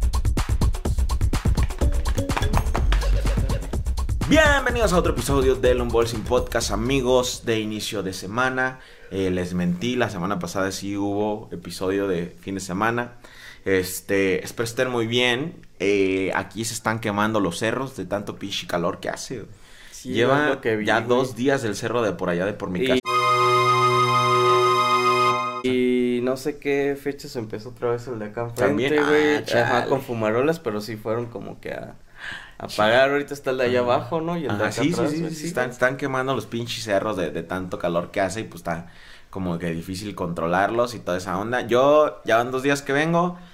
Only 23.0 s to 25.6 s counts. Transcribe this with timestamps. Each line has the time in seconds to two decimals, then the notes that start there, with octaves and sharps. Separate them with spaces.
23.06 B2 C6 D#6